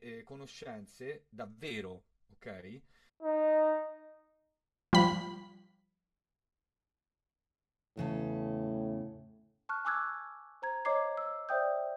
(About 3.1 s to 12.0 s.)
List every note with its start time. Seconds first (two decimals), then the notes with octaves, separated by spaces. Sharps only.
3.23 D#4
4.93 F3 G3 B5
7.97 E2 A2 C#3 A4
9.69 A5 C#6 F6 F#6
9.85 G#5 C#6 D6 E6 F#6 G#6
10.62 C5 A#5 G#6
10.85 C#5 D#5 A#5 D6 G#6 C7
11.17 E6
11.49 C5 D5 E5 G5 D#6 G6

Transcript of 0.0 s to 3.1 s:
eh, conoscenze davvero, ok?